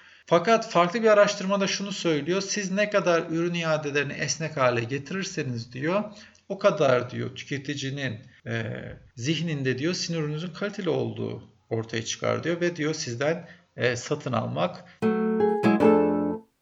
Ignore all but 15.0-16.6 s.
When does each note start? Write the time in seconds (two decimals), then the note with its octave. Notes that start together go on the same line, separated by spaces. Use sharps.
15.02 F#3 A3
15.40 G#4
15.63 F#3 G#3 E4
15.80 F2 A3 D4 G#4 A4 A5